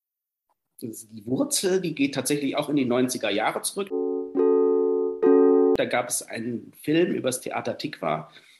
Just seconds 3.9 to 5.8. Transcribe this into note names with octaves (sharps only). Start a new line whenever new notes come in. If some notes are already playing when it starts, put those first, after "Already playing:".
Already playing: C#4 F#4 A4
C#4 F#4 A4
C#4 F#4 A4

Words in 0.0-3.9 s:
die Wurzel, die geht tatsächlich auch in die 90er Jahre zurück.